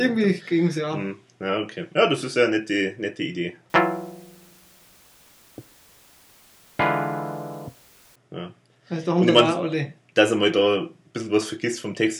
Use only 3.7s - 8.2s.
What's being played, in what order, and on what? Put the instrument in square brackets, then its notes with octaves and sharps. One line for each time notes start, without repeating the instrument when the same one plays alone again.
[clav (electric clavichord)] E3 F#3 E4 F4
D3 E3 G#3 F4 B4